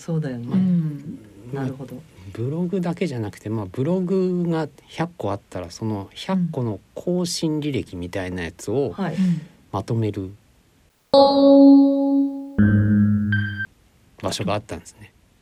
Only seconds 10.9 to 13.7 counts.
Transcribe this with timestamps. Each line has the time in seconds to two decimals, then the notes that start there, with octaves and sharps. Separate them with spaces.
11.14 C#4
12.59 G#2
13.32 G6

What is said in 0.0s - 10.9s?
そうだよね、うん、なるほど。ブログだけじゃなくて、まあ、ブログが100個あったらその100個の更新履歴みたいなやつを まとめる